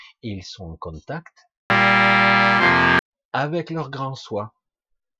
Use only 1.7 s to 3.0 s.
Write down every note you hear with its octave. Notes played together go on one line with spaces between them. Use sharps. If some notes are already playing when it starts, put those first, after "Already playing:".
Already playing: A#2 G3 A#3
F2 C3 F3 A#3 C5